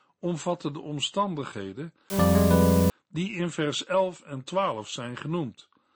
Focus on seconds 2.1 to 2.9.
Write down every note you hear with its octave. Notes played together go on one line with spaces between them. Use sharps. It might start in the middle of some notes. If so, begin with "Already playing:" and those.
Already playing: G3
F2 D5
G#3
F2 B4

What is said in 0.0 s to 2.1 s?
omvatten de omstandigheden